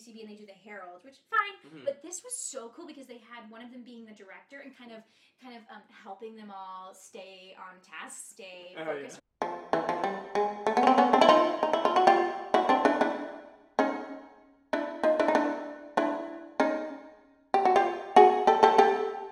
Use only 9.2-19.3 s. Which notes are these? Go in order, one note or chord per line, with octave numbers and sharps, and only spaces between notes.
F3
E3
F3
G3
G#3
A3
B3
C#4
C4
B3 C#4
C4 D4
E4
D#4 F4
D#4
E4
F4
F#4
F4 G4
E4 F#4
C4 D4
D4 E4
D4 E4
C#4 D#4
D4 E4
D#4 F4
D4 E4
D#4
D4 E4
D4 E4
C#4 D#4
G4
F#4
F4 G4
F#4 G#4
G4 A4
G4 A4
G4 A4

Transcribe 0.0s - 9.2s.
UCB and they do the Harold, which fine. Mm-hmm. But this was so cool because they had one of them being the director and kind of kind of um, helping them all stay on task, stay Oh, focused.